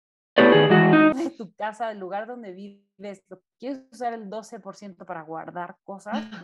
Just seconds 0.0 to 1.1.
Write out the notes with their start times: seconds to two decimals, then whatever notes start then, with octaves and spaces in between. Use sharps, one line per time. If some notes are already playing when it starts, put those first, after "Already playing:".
0.38 A2 B3 G4 B4 C#5 D5
0.52 D#3 G#4
0.70 E3 G#3 F#4
0.93 D#4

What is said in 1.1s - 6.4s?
de tu casa, del lugar donde vives, quieres usar el 12% para guardar cosas,